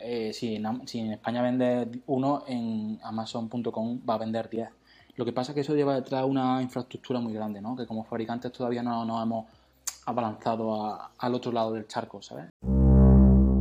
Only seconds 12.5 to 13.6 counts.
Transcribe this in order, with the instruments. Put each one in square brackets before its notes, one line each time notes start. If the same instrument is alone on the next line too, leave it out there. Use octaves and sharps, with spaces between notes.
[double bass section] C2